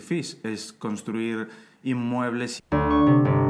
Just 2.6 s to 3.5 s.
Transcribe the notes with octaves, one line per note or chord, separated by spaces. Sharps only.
D2
C#6
C3
G1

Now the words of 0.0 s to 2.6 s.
fees, es construir inmuebles